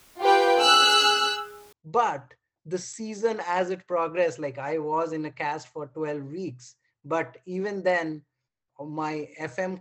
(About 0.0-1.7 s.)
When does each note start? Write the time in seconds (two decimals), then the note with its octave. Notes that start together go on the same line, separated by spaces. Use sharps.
0.20 F4 G4 B4 G5
0.60 G#4 E6 F#6